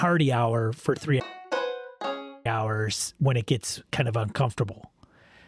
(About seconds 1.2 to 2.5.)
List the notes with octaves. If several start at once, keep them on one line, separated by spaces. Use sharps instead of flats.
F#4
B4 C5 F#5 G#5
C#4 G#4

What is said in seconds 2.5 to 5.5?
hours when it gets kind of uncomfortable.